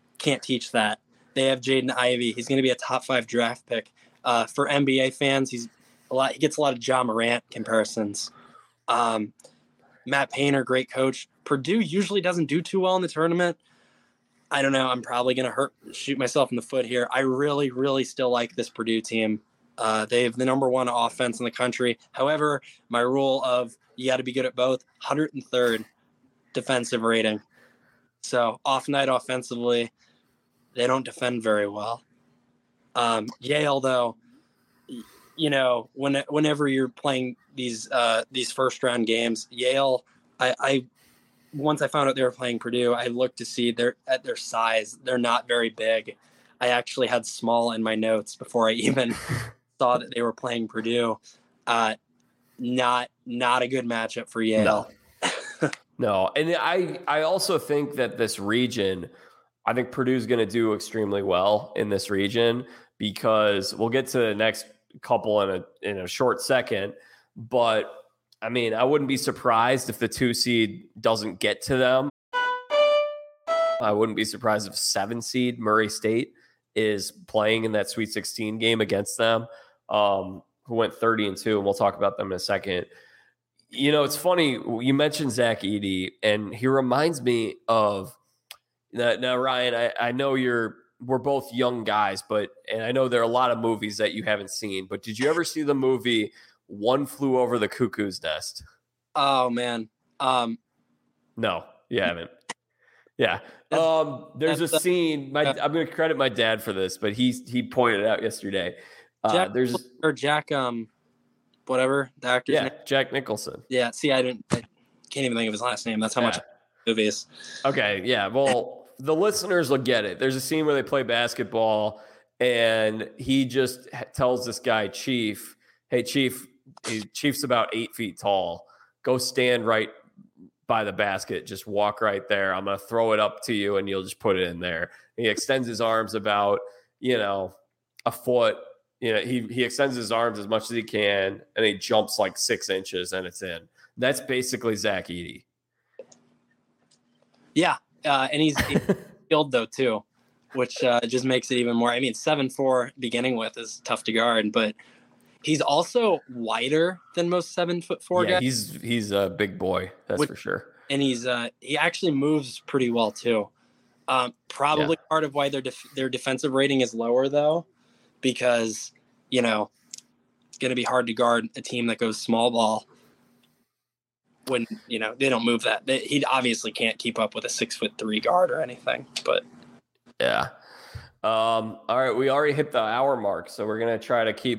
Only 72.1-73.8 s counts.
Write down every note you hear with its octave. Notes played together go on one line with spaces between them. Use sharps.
B4
D5
E5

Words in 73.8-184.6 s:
I wouldn't be surprised if seven seed Murray State is playing in that Sweet 16 game against them. um, who went 30 and two, and we'll talk about them in a second. You know, it's funny you mentioned Zach Edey, and he reminds me of now, now Ryan. I, I know you're we're both young guys, but and I know there are a lot of movies that you haven't seen. But did you ever see the movie One Flew Over the Cuckoo's Nest? Oh man, um, no, you haven't. Yeah. Um, there's a scene. My I'm to credit my dad for this, but he he pointed out yesterday. Uh, Jack, there's or Jack, um, whatever the yeah, name. Jack Nicholson. Yeah. See, I didn't. I can't even think of his last name. That's how much Yeah. movies. Okay, yeah. Well, the listeners will get it. There's a scene where they play basketball, and he just tells this guy, Chief, "Hey, Chief, Chief's about eight feet tall. Go stand right by the basket. Just walk right there. I'm gonna throw it up to you, and you'll just put it in there." And he extends his arms about, you know, a foot. You know, he he extends his arms as much as he can, and he jumps like six inches, and it's in. That's basically Zach Edey. Yeah, uh, and he's, skilled though too, which uh, just makes it even more. I mean, seven four beginning with is tough to guard, but he's also wider than most seven foot four yeah, guys, he's he's a big boy, that's Which- for sure. and he's uh, he actually moves pretty well too. Um, probably part of why their def- their defensive rating is lower though, because you know it's going to be hard to guard a team that goes small ball when you know they don't move that. They, he obviously can't keep up with a six foot three guard or anything, but. Yeah. Um, all right, we already hit the hour mark, so we're gonna try to keep